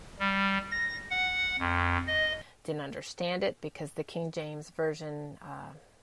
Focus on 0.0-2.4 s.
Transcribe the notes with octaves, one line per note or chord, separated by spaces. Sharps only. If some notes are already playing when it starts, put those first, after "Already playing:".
G3
A#6
F#5
F2
D#5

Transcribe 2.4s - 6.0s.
didn't understand it because the King James Version uh,